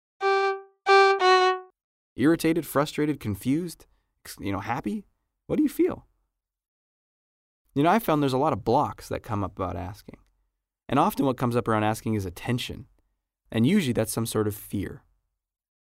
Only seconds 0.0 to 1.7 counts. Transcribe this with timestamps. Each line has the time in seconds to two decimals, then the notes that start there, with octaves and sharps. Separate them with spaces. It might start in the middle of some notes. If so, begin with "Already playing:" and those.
0.22 G4
0.88 G4
1.21 F#4